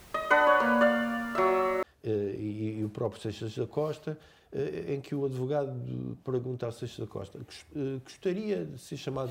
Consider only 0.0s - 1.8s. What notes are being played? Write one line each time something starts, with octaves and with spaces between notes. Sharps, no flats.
D#5
D4 B4 F#5
C#5
A#3
D5 F5
F#3 E5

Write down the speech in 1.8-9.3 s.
e, e o próprio Seixas da Costa, em que o advogado pergunta a Seixas da Costa: "Gos- eh, gostaria de ser chamado